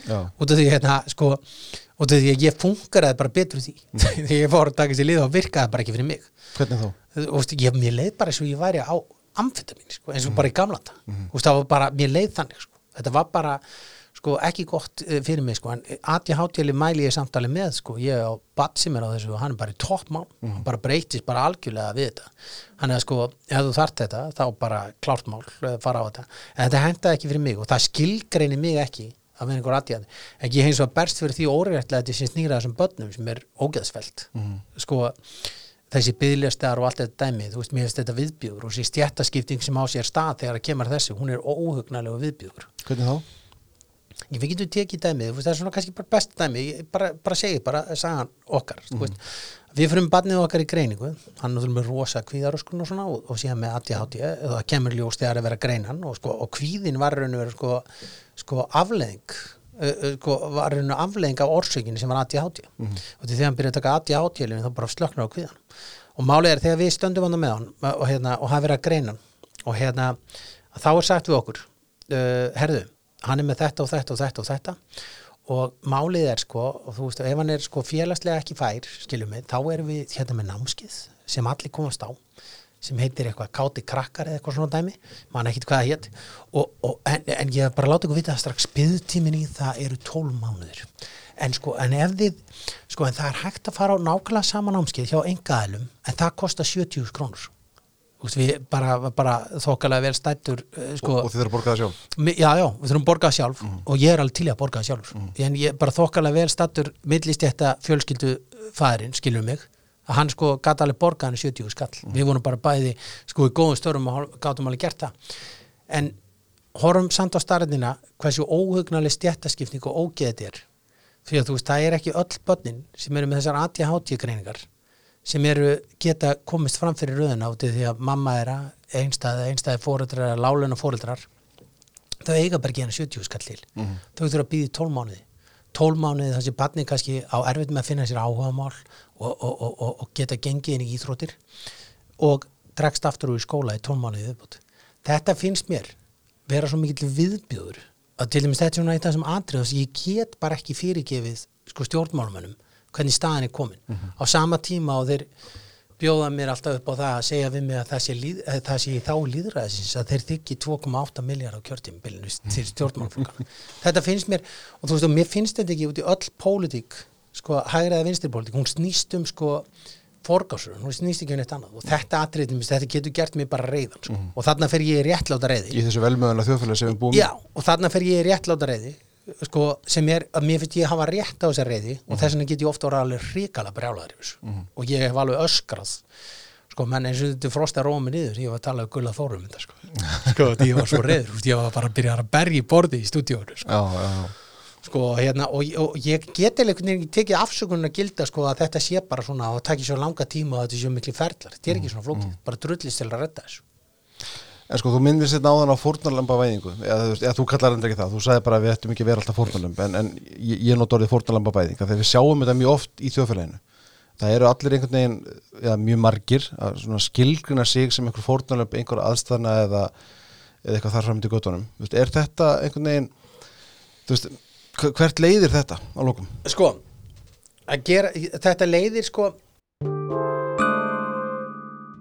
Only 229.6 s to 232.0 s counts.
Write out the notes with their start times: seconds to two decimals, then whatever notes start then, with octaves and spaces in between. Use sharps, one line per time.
229.81 D3 G4
230.10 E4 G#4 A4 C5
230.58 G#3 A3 D4 D6 D#6 F#6